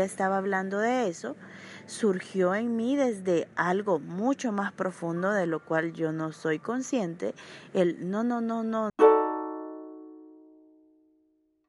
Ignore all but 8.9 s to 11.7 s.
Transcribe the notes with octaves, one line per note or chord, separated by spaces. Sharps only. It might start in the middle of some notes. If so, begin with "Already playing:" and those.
D#4 F#4 A4 D5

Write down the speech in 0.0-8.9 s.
estaba hablando de eso, surgió en mí desde algo mucho más profundo de lo cual yo no soy consciente, el no, no, no, no,